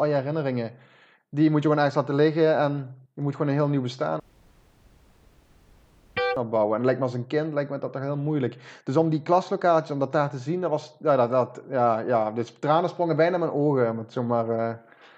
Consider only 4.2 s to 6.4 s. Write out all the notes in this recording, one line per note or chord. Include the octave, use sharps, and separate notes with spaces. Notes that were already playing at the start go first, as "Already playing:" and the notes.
G4 B4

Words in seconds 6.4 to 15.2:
opbouwen. En het lijkt me als een kind, lijkt me dat toch heel moeilijk. Dus om die klaslocatie, om dat daar te zien, dat was, ja, dat, dat, ja, ja, dus tranen sprongen bijna mijn ogen, om het zo maar eh,